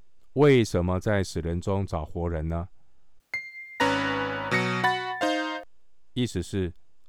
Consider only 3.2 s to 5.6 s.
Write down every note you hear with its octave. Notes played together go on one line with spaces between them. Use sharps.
C7
G#1 C#4 B4 A#5 A#6
B2 F#3 A#6 C#7
F#4 F#5 B5 A6
D#4 C5 F5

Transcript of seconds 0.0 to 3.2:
：“为什么在死人中找活人呢？”